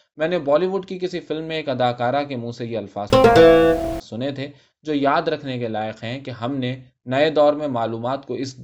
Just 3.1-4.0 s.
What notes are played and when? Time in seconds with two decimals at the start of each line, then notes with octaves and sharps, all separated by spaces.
3.13 C4
3.24 A#3
3.36 E3